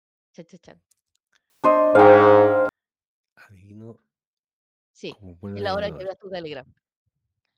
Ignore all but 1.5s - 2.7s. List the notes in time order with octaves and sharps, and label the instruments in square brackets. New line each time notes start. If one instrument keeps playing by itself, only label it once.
[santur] D4 C5 D#5
[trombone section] G#2 [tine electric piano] C5 [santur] F5 G5